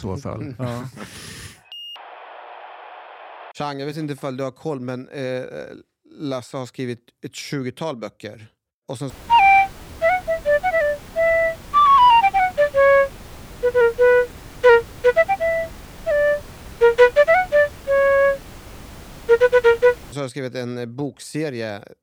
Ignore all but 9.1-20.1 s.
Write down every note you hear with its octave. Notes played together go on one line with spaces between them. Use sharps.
A#5
G5
E5
F#5
E5
D5
F#5
E5
D5
E5
D6
C#6
B5
A#5
G5
G5
F#5
D5
C#5
B4
B4
A#4
B4
B4
A#4
B4
E5
G5
E5
E5
D5
A#4
B4
D5
E5
F#5
D5
C#5
A#4
B4
B4
A#4
B4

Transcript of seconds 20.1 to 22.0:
så har jag skrivit en bokserie,